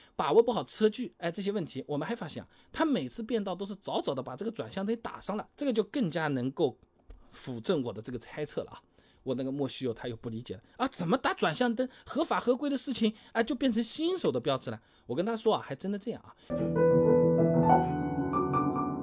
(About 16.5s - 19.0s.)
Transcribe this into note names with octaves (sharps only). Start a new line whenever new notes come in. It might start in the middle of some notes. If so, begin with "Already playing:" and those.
Already playing: E2 D5
E3
E3 B4
E2
A4
E2 B4
E3
E3 E5
E2
A5
F#3 F#5
D3
F#2
F#2
F#3 D6
D3 D6
F#2
D6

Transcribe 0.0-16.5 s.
把握不好车距，哎，这些问题，我们还发现啊，他每次变道都是早早的把这个转向灯打上了，这个就更加能够辅证我的这个猜测了啊。我那个莫须有他又不理解了啊，怎么打转向灯合法合规的事情，哎，就变成新手的标志了？我跟他说啊，还真的这样啊，